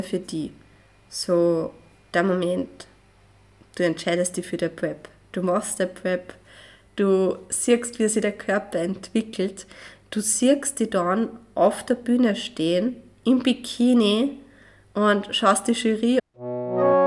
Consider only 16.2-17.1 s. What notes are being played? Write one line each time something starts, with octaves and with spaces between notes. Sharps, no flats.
B2
F#3
D#5
C#4 C#5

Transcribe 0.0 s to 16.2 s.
für die, so der Moment, du entscheidest dich für die Prep. Du machst die Prep, du siehst, wie sich der Körper entwickelt, du siehst die dann auf der Bühne stehen, im Bikini und schaust die Jury